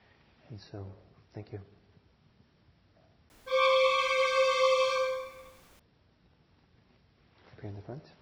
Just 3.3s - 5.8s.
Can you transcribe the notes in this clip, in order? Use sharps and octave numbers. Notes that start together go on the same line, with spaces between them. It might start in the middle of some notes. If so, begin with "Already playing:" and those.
C5 C#6 D6